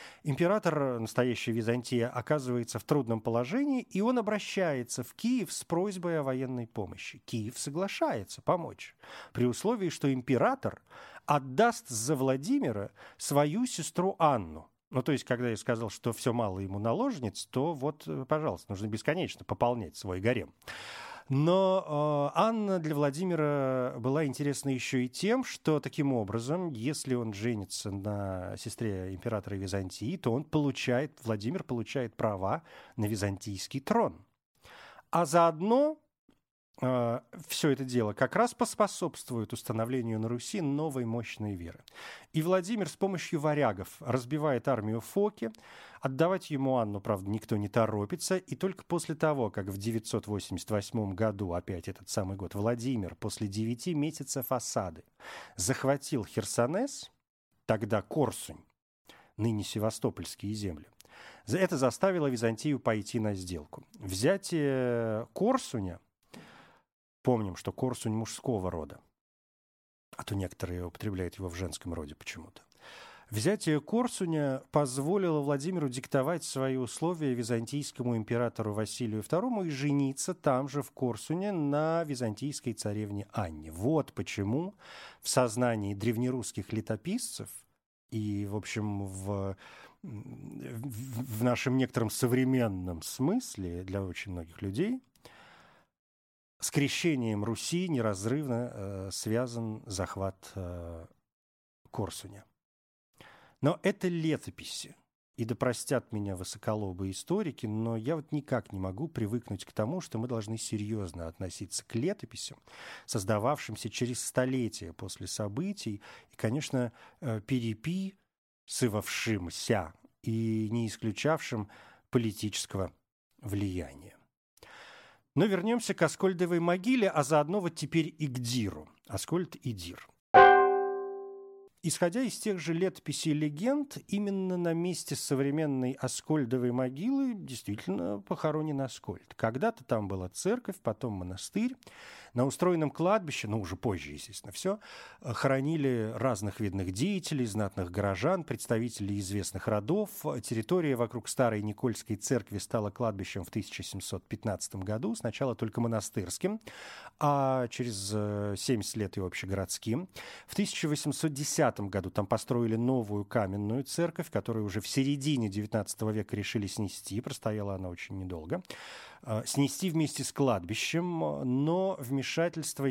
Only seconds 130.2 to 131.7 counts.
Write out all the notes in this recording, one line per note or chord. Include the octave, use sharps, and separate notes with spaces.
G4 C5 F#5 G5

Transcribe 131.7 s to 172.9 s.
Исходя из тех же летописей легенд, именно на месте современной Аскольдовой могилы действительно похоронен Аскольд. Когда-то там была церковь, потом монастырь. На устроенном кладбище, ну уже позже, естественно, все, хоронили разных видных деятелей, знатных горожан, представителей известных родов. Территория вокруг старой Никольской церкви стала кладбищем в 1715 году, сначала только монастырским, а через 70 лет и общегородским. В 1810 1905 году там построили новую каменную церковь, которую уже в середине XIX века решили снести. Простояла она очень недолго. Э, снести вместе с кладбищем, но вмешательство